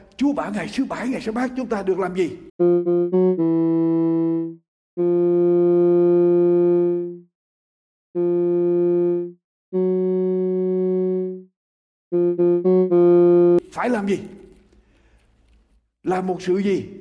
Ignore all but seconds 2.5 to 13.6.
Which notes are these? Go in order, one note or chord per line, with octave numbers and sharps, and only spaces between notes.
F3
F3
F#3
E3
F3
F3
F#3
F3
F3
F#3
F3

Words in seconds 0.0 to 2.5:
Chúa bảo ngày thứ bảy ngày sẽ bác chúng ta được làm gì?